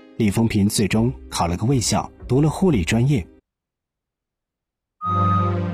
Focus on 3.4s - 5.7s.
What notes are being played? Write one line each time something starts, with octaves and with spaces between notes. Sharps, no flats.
G2 F3 D#6